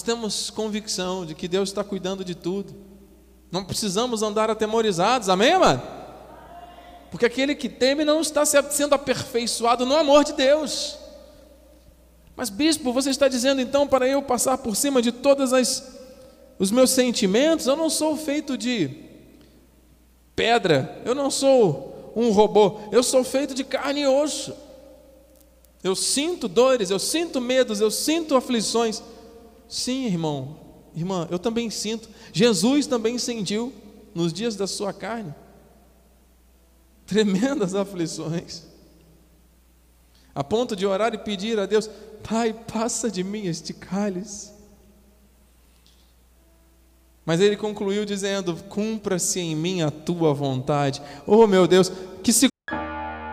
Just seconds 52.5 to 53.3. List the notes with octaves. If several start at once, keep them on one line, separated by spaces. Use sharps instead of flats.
D#2 D#4 D5 G#6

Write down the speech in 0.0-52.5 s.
temos convicção de que Deus está cuidando de tudo. Não precisamos andar atemorizados, amém, mano? Porque aquele que teme não está sendo aperfeiçoado no amor de Deus. Mas, bispo, você está dizendo então para eu passar por cima de todos os meus sentimentos? Eu não sou feito de pedra, eu não sou um robô, eu sou feito de carne e osso. Eu sinto dores, eu sinto medos, eu sinto aflições. Sim, irmão, irmã, eu também sinto. Jesus também sentiu nos dias da sua carne tremendas aflições, a ponto de orar e pedir a Deus: Pai, passa de mim este cálice. Mas ele concluiu dizendo: Cumpra-se em mim a tua vontade. Oh meu Deus, que se